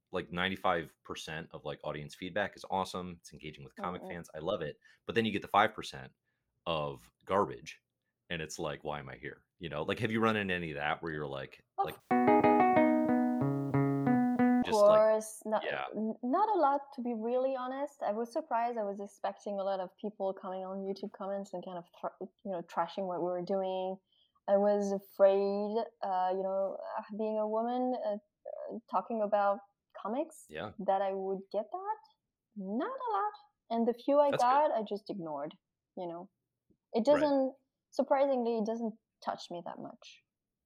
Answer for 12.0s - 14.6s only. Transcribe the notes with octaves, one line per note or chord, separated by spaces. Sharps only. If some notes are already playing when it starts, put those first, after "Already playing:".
B3 F#4
D#4 G#4
B3 D#4 G#4
F#4
B3 D#4
B3
C#3
C#3
B3
B3